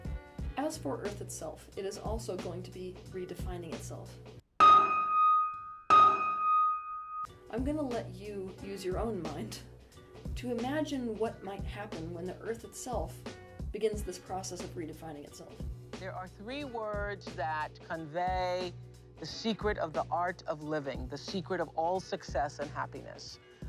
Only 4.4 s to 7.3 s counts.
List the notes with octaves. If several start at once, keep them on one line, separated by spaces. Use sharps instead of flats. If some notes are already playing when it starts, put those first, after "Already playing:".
D#6
D#6